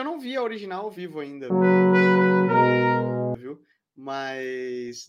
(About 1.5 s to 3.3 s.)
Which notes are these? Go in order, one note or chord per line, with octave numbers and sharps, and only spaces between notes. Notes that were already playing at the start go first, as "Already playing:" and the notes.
Already playing: C#3 F#3 A#3
B4
B4
B4
B2 G#3 A#4